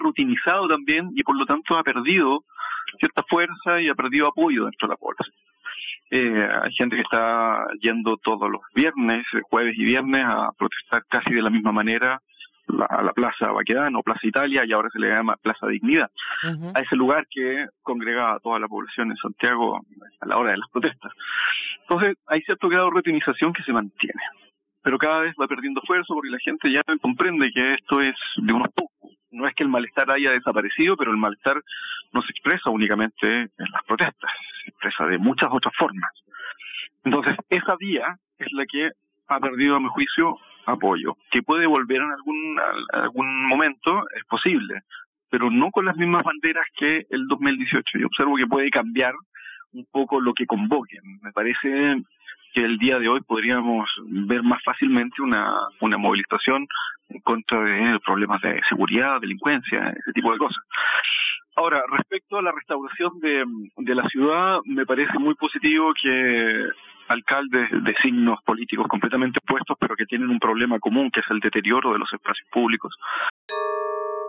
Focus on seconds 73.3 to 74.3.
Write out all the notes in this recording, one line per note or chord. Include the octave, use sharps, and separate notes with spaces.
G#4 A4 D#5 A#5 C#6 D6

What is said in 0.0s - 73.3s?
rutinizado también y por lo tanto ha perdido cierta fuerza y ha perdido apoyo dentro de la población. Eh, hay gente que está yendo todos los viernes, jueves y viernes a protestar casi de la misma manera a la Plaza Baquedano Plaza Italia y ahora se le llama Plaza Dignidad, a ese lugar que congrega a toda la población en Santiago a la hora de las protestas. Entonces hay cierto grado de rutinización que se mantiene, pero cada vez va perdiendo fuerza porque la gente ya comprende que esto es de unos pocos. No es que el malestar haya desaparecido, pero el malestar no se expresa únicamente en las protestas, se expresa de muchas otras formas. Entonces, esa vía es la que ha perdido, a mi juicio, apoyo. Que puede volver en algún, algún momento, es posible, pero no con las mismas banderas que el 2018. Yo observo que puede cambiar un poco lo que convoquen. Me parece que el día de hoy podríamos ver más fácilmente una, una movilización en contra de problemas de seguridad, delincuencia, ese tipo de cosas. Ahora, respecto a la restauración de, de la ciudad, me parece muy positivo que alcaldes de signos políticos completamente opuestos, pero que tienen un problema común, que es el deterioro de los espacios públicos,